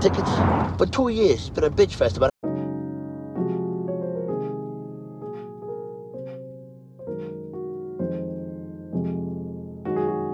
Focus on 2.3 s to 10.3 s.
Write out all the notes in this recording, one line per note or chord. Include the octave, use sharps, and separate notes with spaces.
F#2 C#3 G#3 D#4
C3 F3 G#3 F#4
C#5
C5
A#4
C3 D#3 G#3 G#4
A#2 F#3 G#4
G#4
A#4
C3 F#3 C5
C5
F#2 D#3 G#3 A#4
F#4
F2 D#3 G#3 C5
F2 C3 F3 G#3
F#2 D#3 G#3 F#4
G#4
F#4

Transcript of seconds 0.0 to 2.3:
tickets? For two years, it's been a bitch fest about